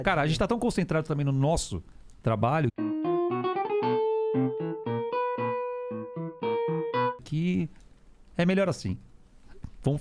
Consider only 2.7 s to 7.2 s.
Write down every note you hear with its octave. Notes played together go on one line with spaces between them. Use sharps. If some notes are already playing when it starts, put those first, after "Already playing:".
A2 D#4
E3 F4
B2 F#4
F#4
G4
A4
G#4
B2 A4
C3
E3
A#2 A#4
B4
A#2 B4
A2
E3
A2 A#4
E3
B2 B4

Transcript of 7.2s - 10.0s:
que é melhor assim. Vamos